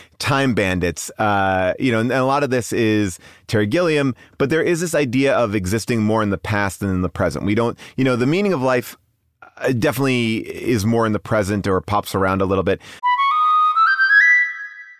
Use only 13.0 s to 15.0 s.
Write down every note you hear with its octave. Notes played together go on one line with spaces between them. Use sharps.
B5
C#6
D#6
E6
G6
G6
G#6
B6